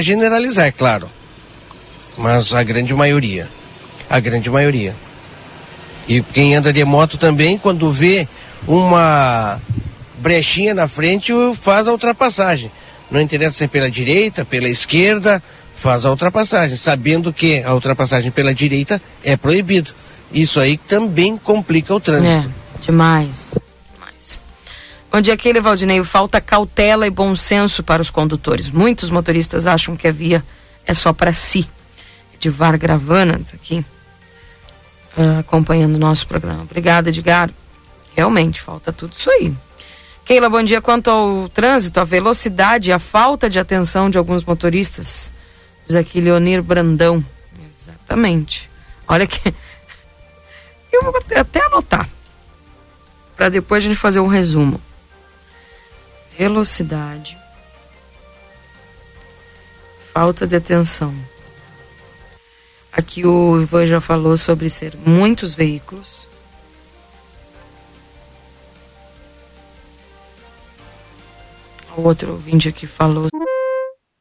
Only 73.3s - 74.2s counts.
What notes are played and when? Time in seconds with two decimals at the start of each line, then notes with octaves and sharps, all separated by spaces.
73.34 D#4
73.40 E4
73.46 C5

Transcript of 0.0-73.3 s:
generalizar, é claro. Mas a grande maioria. A grande maioria. E quem anda de moto também, quando vê uma brechinha na frente, faz a ultrapassagem. Não interessa se é pela direita, pela esquerda, faz a ultrapassagem, sabendo que a ultrapassagem pela direita é proibido. Isso aí também complica o trânsito. É, demais. demais. Bom dia, aquele Valdinei. Falta cautela e bom senso para os condutores. Muitos motoristas acham que a via é só para si. Edvar Gravana, aqui, uh, acompanhando o nosso programa. Obrigada, Edgar. Realmente, falta tudo isso aí. Keila, bom dia. Quanto ao trânsito, a velocidade e a falta de atenção de alguns motoristas Diz aqui Leonir Brandão. Exatamente. Olha que. Eu vou até anotar. Para depois a gente fazer um resumo. Velocidade. Falta de atenção. Aqui o Ivan já falou sobre ser muitos veículos. O outro ouvinte aqui falou